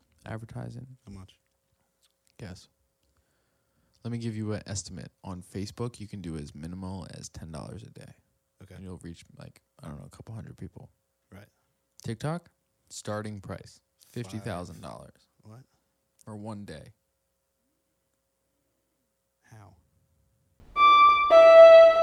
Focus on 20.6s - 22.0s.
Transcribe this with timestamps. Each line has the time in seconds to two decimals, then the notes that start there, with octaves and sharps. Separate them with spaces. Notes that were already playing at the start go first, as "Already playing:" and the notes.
20.78 D6
21.31 E5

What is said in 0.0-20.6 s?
advertising? How much? Guess. Let me give you an estimate. On Facebook, you can do as minimal as ten dollars a day. Okay. And you'll reach like I don't know, a couple hundred people. Right. TikTok, starting price fifty thousand dollars What? or one day. How?